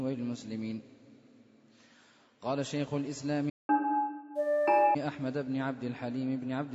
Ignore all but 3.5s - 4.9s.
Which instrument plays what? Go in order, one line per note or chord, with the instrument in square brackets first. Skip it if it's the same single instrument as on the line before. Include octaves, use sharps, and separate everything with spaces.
[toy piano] D4
[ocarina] D5
[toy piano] F4 G#5 A#5